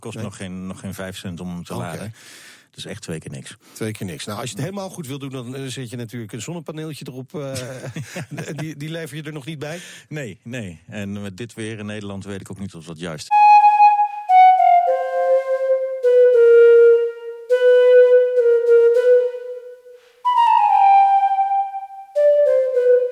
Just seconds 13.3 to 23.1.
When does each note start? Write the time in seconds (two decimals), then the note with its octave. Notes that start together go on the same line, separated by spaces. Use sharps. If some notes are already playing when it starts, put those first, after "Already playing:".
Already playing: G#5
14.29 F#5
14.58 F5
14.87 C5
16.03 B4
16.33 A#4
17.50 B4
18.36 B4
18.40 A#4
18.67 A#4
18.95 B4
20.25 B5
20.36 A#5
20.47 A5
20.58 G#5
20.70 G5
22.16 D5
22.45 C5
22.74 B4